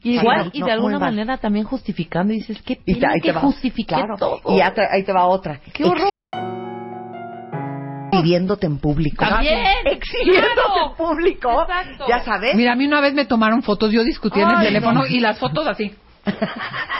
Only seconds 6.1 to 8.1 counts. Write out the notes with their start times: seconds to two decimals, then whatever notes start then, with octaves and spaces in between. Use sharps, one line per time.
6.33 A#2 F#3 F#5
6.63 G#5
6.92 F#5
7.13 F5
7.33 F#5
7.52 C#3 E3 G#5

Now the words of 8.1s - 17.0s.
Exhibiéndote en público. También. Exhibiéndote Claro. en público. Exacto. Ya sabes. Mira, a mí una vez me tomaron fotos, yo discutía en Ay, el teléfono no. y las fotos así.